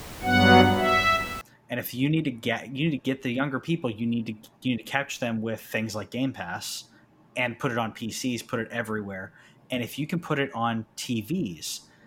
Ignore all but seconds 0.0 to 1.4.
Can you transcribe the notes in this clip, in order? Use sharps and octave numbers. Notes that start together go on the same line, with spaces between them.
G2 F#3 B3 F#5
E5